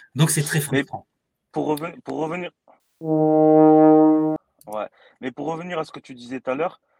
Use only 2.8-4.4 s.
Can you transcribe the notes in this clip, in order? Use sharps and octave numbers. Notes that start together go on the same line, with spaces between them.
D#3